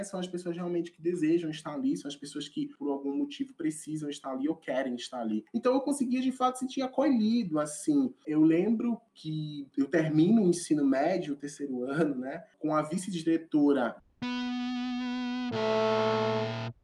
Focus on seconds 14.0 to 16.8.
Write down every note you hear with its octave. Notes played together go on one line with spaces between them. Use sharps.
B3
A#2 A3 E5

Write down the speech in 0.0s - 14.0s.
São as pessoas realmente que desejam estar ali, são as pessoas que, por algum motivo, precisam estar ali ou querem estar ali. Então, eu conseguia, de fato, sentir acolhido, assim. Eu lembro que eu termino o ensino médio, o terceiro ano, né, com a vice-diretora